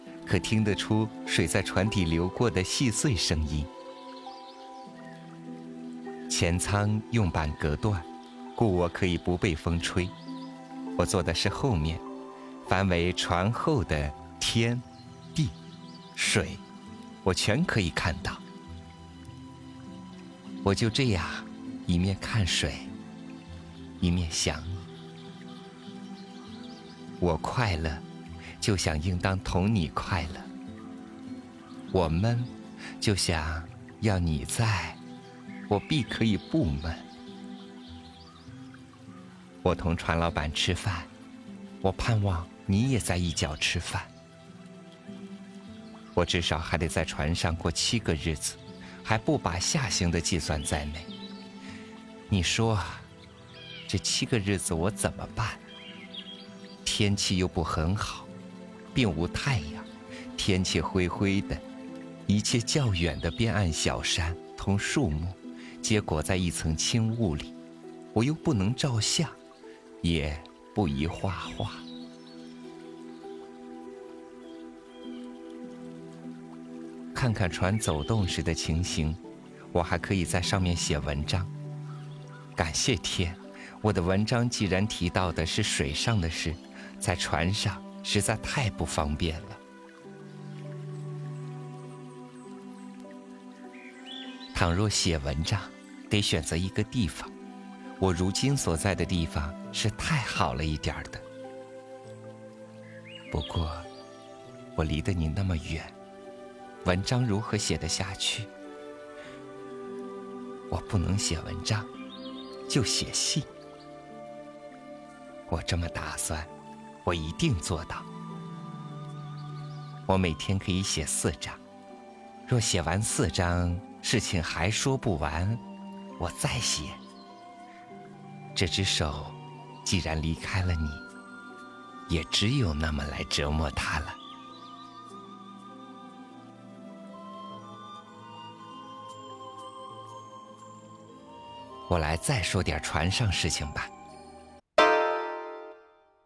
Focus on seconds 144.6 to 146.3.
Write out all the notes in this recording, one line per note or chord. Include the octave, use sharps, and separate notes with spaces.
D#4 F4 G4 A4 D#5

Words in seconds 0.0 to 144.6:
可听得出水在船底流过的细碎声音。前舱用板隔断，故我可以不被风吹。我坐的是后面，凡为船后的天、地、水，我全可以看到。我就这样，一面看水，一面想你。我快乐，就想应当同你快乐；我闷，就想要你在，我必可以不闷。我同船老板吃饭，我盼望你也在一角吃饭。我至少还得在船上过七个日子。还不把下行的计算在内。你说，这七个日子我怎么办？天气又不很好，并无太阳，天气灰灰的，一切较远的边岸小山同树木，皆裹在一层轻雾里。我又不能照相，也不宜画画。看看船走动时的情形，我还可以在上面写文章。感谢天，我的文章既然提到的是水上的事，在船上实在太不方便了。倘若写文章，得选择一个地方，我如今所在的地方是太好了一点儿的。不过，我离得你那么远。文章如何写得下去？我不能写文章，就写信。我这么打算，我一定做到。我每天可以写四章，若写完四章，事情还说不完，我再写。这只手既然离开了你，也只有那么来折磨它了。我来再说点船上事情吧。